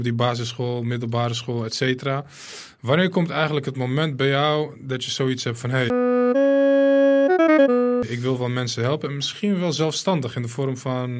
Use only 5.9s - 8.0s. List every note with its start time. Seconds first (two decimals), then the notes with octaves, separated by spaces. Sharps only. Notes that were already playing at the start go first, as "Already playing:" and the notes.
Already playing: B3
6.35 C#4
7.29 F#4
7.39 E4
7.48 D#4
7.58 C#4
7.68 B3